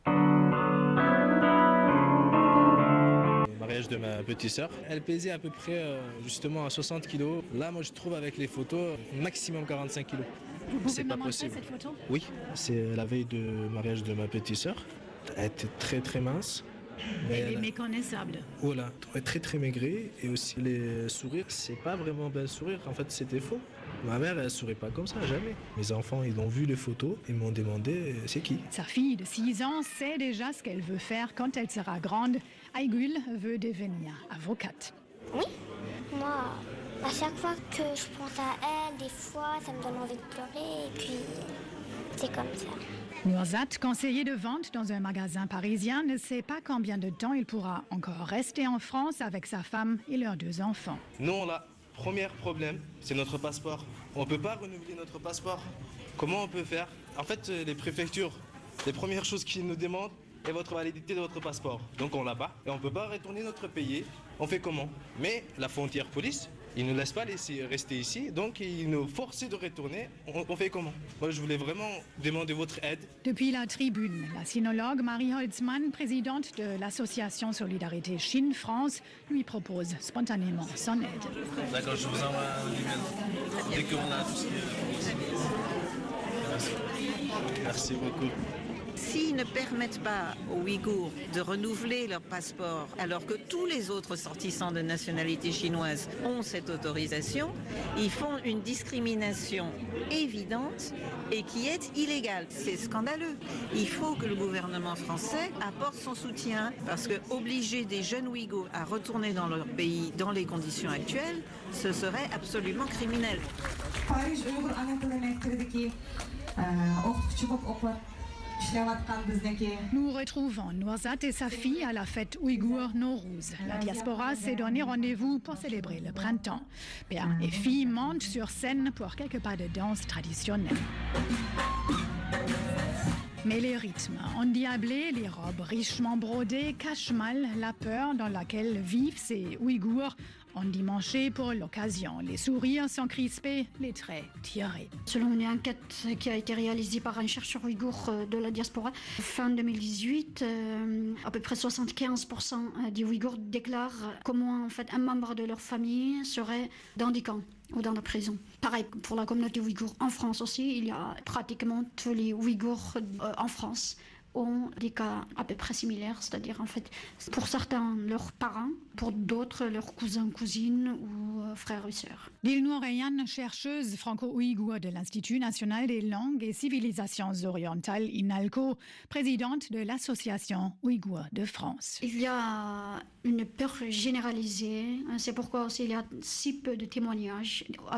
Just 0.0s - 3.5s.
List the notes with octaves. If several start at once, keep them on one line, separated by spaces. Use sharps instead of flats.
D3 F#3 B3 D4
D3 F#3 B3
F#3 B3 C#4 E4
C4
D4
D#4
F#3 B3 D4 E4
D4
C#3 F3 A3 C#4
D4
C#3 F3 A3 D#4
D4
D4
D#4
D3 F3 A3 D4
D3 F3 A3